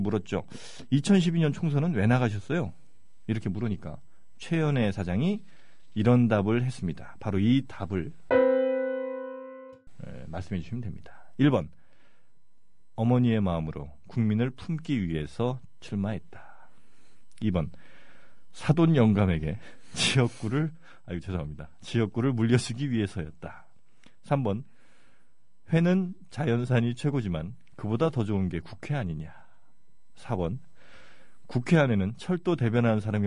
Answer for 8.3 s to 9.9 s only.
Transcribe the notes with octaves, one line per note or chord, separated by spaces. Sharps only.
C4 B4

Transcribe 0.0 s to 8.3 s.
물었죠. 2012년 총선은 왜 나가셨어요? 이렇게 물으니까 최연애 사장이 이런 답을 했습니다. 바로 이 답을